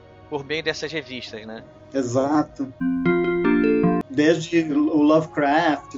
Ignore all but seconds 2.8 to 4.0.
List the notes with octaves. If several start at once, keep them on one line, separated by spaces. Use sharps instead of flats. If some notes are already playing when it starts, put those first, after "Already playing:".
Already playing: F3 C4
F3 F4
F4
A#3 D4 G4
A4
F3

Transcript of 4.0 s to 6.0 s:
Desde o Lovecraft.